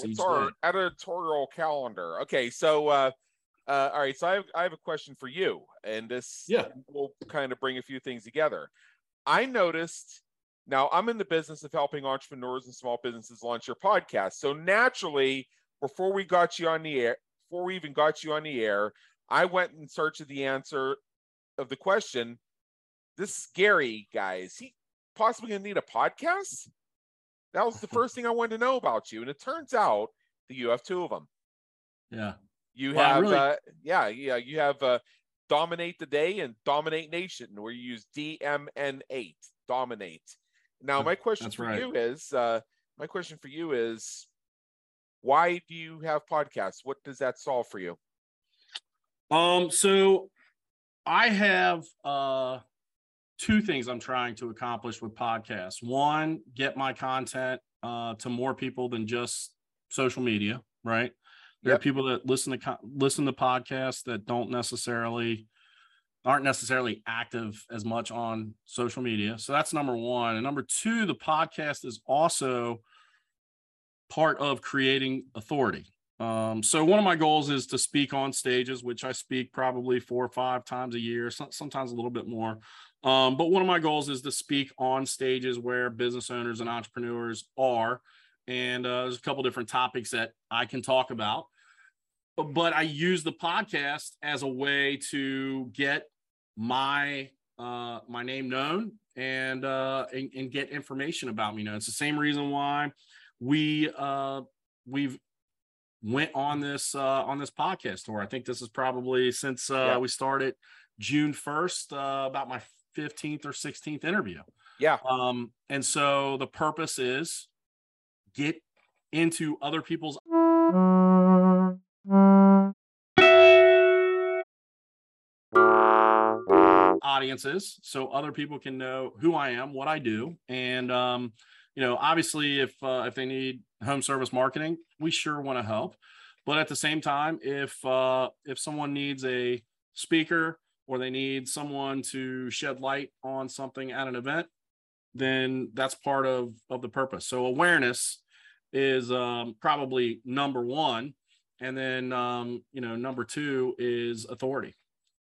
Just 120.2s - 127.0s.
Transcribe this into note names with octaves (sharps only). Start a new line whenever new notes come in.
E4
F#3
G3
F#4 E5
A2 F#4 D6 F6
F#2 E4 G4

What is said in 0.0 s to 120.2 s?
What's each our day. editorial calendar? Okay, so uh, uh, all right, so I have, I have a question for you, and this Yeah. will kind of bring a few things together. I noticed now I'm in the business of helping entrepreneurs and small businesses launch their podcast. So naturally, before we got you on the air, before we even got you on the air, I went in search of the answer of the question. This Gary guy, is he possibly gonna need a podcast? That was the first thing I wanted to know about you. And it turns out that you have two of them. Yeah. You Well, have, really- uh, yeah, yeah, you have uh, Dominate the Day and Dominate Nation, where you use DMN8, Dominate. Now, my question That's for right. you is, uh, my question for you is, why do you have podcasts? What does that solve for you? Um, so I have uh two things I'm trying to accomplish with podcasts. One, get my content uh to more people than just social media, right? There Yep. are people that listen to co- listen to podcasts that don't necessarily aren't necessarily active as much on social media. So that's number 1. And number 2, the podcast is also part of creating authority. Um, so one of my goals is to speak on stages, which I speak probably four or five times a year, sometimes a little bit more. Um, but one of my goals is to speak on stages where business owners and entrepreneurs are. And uh, there's a couple different topics that I can talk about. But I use the podcast as a way to get my uh, my name known and, uh, and and get information about me known. It's the same reason why we uh, we've went on this uh, on this podcast tour. I think this is probably since uh, Yeah. we started June first, uh, about my fifteenth or sixteenth interview. Yeah. Um, and so the purpose is get into other people's